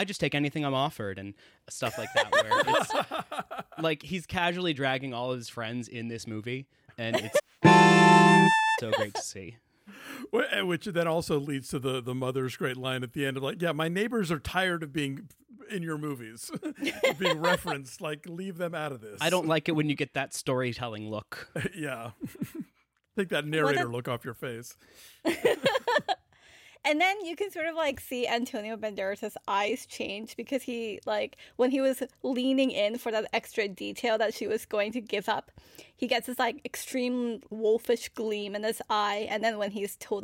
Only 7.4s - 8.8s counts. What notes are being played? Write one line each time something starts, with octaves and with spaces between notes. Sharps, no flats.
E3 G3 F4 F#4 A4 A5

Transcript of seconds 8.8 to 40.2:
so great to see. Which then also leads to the the mother's great line at the end of like, yeah, my neighbors are tired of being in your movies, being referenced. Like, leave them out of this. I don't like it when you get that storytelling look. yeah, take that narrator look off your face. And then you can sort of like see Antonio Banderas' eyes change because he like when he was leaning in for that extra detail that she was going to give up, he gets this like extreme wolfish gleam in his eye, and then when he's told